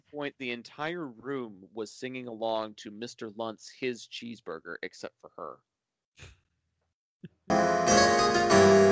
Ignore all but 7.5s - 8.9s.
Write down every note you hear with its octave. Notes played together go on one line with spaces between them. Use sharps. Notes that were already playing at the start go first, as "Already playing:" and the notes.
Already playing: F2 E3 G#3 C4
A#2 G#3 C#4 C5
C#5
G#4
F4
G2 E3 A#3 C#4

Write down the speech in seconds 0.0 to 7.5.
point the entire room was singing along to mr lunt's his cheeseburger except for her